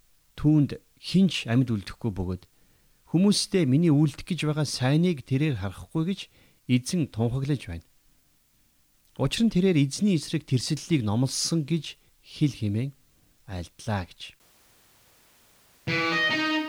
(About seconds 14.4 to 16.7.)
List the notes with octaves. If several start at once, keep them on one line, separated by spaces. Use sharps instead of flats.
E3
D#5
D#4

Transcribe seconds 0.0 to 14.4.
түүнд хинч амьд үлдэхгүй бөгөөд хүмүүстэй миний үлдэх гэж байгаа сайныг тэрээр харахгүй гэж эзэн тунхаглаж байна. Учир нь тэрээр эзний эсрэг тэрсэллийг номлосон гэж хэл химэн альдлаа гэж.